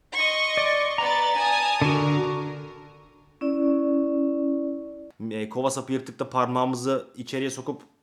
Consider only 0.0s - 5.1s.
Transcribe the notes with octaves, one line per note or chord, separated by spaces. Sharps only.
D#5 C6 C#6
D5
B3 D5 A#5 A6
G#5 A5 D#6
D3 F#4 A#4
C#4 E4 D5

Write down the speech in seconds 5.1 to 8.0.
e, kova sapı yırtıkta parmağımızı içeriye sokup